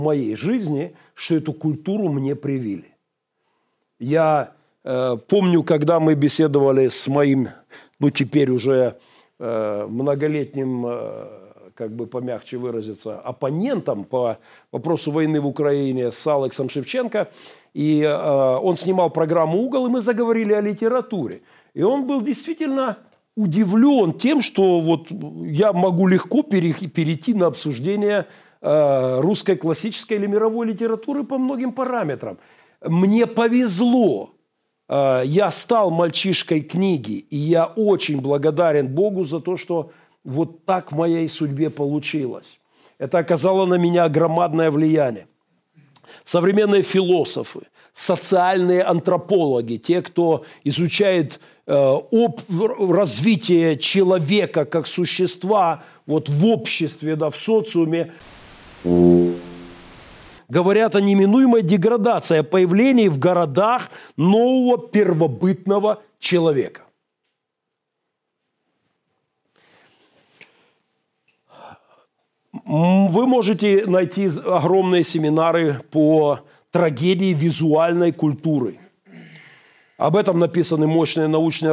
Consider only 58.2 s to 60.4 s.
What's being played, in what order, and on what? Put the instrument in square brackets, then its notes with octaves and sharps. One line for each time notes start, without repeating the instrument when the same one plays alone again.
[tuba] F2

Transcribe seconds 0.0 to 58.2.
моей жизни, что эту культуру мне привили. Я э, помню, когда мы беседовали с моим, ну теперь уже э, многолетним, э, как бы помягче выразиться, оппонентом по вопросу войны в Украине с Алексом Шевченко. И э, он снимал программу «Угол», и мы заговорили о литературе. И он был действительно удивлен тем, что вот я могу легко перейти на обсуждение э, русской классической или мировой литературы по многим параметрам. Мне повезло. Э, я стал мальчишкой книги, и я очень благодарен Богу за то, что вот так в моей судьбе получилось. Это оказало на меня громадное влияние. Современные философы, социальные антропологи, те, кто изучает э, об развитие человека как существа вот в обществе, да, в социуме,